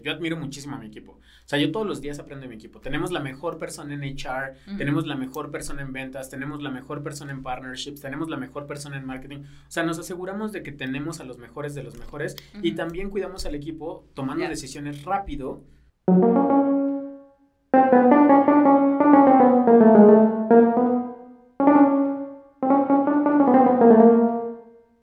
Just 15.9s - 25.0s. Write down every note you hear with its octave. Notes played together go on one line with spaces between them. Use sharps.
F#3
A#3
C#4
C#4
C4
B3
D4
C#4
D4
C#4
D4
C#4
C4
B3
A#3
A3
G#3
A3
A#3
B3
C#4
D4
C#4
C4
C#4
C#4
D4
D4
C#4
B3
C4
B3
A#3
A3
A#3